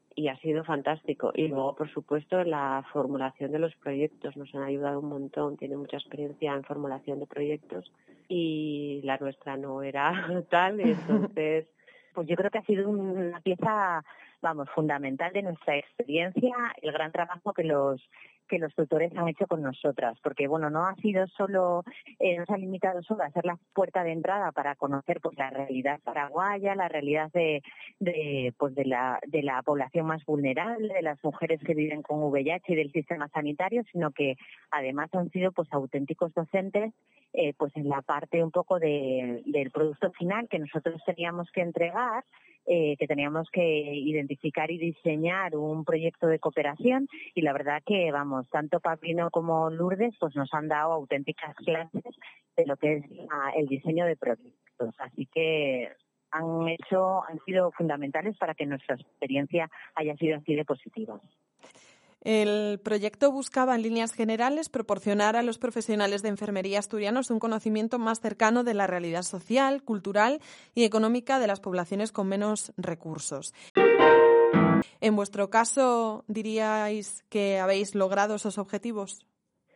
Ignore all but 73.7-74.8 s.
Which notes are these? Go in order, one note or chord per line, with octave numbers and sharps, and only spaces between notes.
G4 A#4
E4 F4 G4 A#4 C5 D#5
F2 G#2 E3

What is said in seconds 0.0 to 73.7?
ha sido fantástico. Y luego, por supuesto, la formulación de los proyectos nos han ayudado un montón. Tiene mucha experiencia en formulación de proyectos y la nuestra no era tal. Entonces, pues yo creo que ha sido una pieza, vamos, fundamental de nuestra experiencia, el gran trabajo que los que los tutores han hecho con nosotras, porque bueno, no ha sido solo, eh, no ha limitado solo a ser la puerta de entrada para conocer pues la realidad paraguaya, la realidad de, pues de la, de la población más vulnerable, de las mujeres que viven con VIH y del sistema sanitario, sino que además han sido pues auténticos docentes eh, pues en la parte un poco de, del producto final que nosotros teníamos que entregar eh, que teníamos que identificar y diseñar un proyecto de cooperación. Y la verdad que, vamos, tanto Pablino como Lourdes pues nos han dado auténticas clases de lo que es el diseño de proyectos. Así que han hecho, han sido fundamentales para que nuestra experiencia haya sido así de positiva. El proyecto buscaba, en líneas generales, proporcionar a los profesionales de enfermería asturianos un conocimiento más cercano de la realidad social, cultural y económica de las poblaciones con menos recursos.